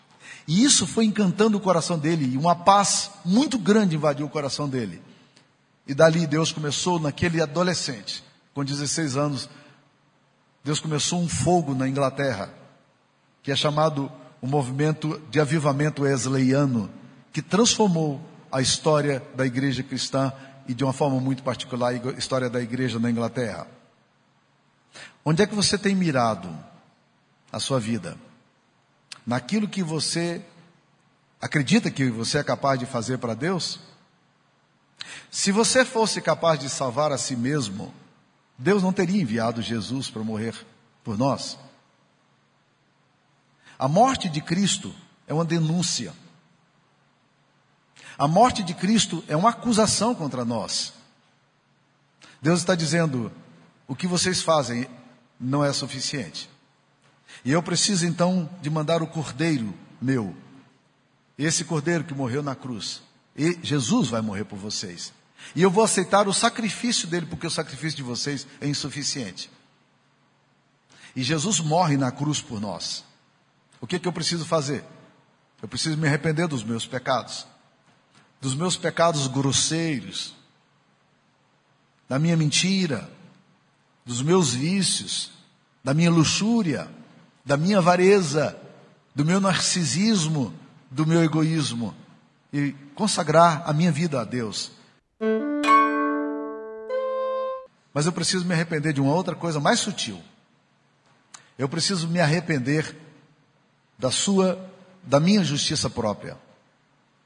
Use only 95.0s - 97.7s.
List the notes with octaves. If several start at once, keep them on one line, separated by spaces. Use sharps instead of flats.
A3
D4
A3 C#6
C5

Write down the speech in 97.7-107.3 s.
Mas eu preciso me arrepender de uma outra coisa mais sutil. Eu preciso me arrepender da sua, da minha justiça própria.